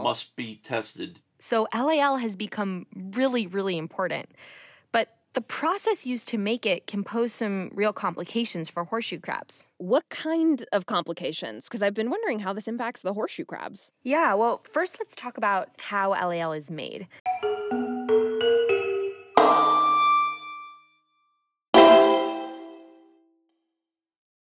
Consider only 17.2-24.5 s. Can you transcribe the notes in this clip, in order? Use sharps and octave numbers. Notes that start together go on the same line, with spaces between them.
F#5
G#4
B3
A4
A#4
G4
D#3 D6
E4 G4 C5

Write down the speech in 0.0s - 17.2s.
must be tested So LAL has become really, really important. But the process used to make it can pose some real complications for horseshoe crabs. What kind of complications? Because I've been wondering how this impacts the horseshoe crabs. Yeah, well, first let's talk about how LAL is made.